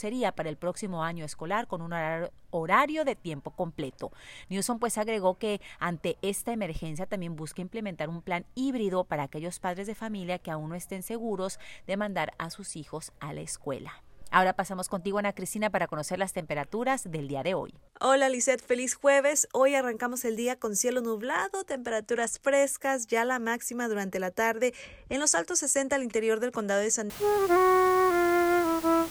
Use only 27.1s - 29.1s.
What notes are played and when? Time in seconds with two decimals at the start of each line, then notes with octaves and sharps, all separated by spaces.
27.20 G#4
27.38 G4
27.48 F4
27.56 F#4
28.10 F4
28.64 E4
28.82 E4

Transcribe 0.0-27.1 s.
sería para el próximo año escolar con un horario de tiempo completo. Newsom pues agregó que ante esta emergencia también busca implementar un plan híbrido para aquellos padres de familia que aún no estén seguros de mandar a sus hijos a la escuela. Ahora pasamos contigo, Ana Cristina, para conocer las temperaturas del día de hoy. Hola, Lisette, feliz jueves. Hoy arrancamos el día con cielo nublado, temperaturas frescas, ya la máxima durante la tarde en los altos 60 al interior del condado de San